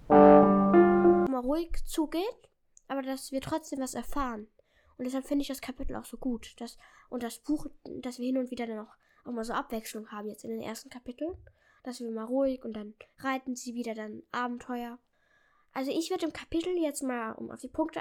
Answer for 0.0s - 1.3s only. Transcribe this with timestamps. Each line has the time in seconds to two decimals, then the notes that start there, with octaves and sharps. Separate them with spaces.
0.11 D3 G3
0.43 G3
0.74 F4
1.04 F4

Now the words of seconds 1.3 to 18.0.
mal ruhig zugeht, aber dass wir trotzdem was erfahren. Und deshalb finde ich das Kapitel auch so gut. Dass, und das Buch, dass wir hin und wieder dann auch, auch mal so Abwechslung haben jetzt in den ersten Kapiteln. Dass wir mal ruhig und dann reiten sie wieder dann Abenteuer. Also ich würde dem Kapitel jetzt mal, um auf die Punkte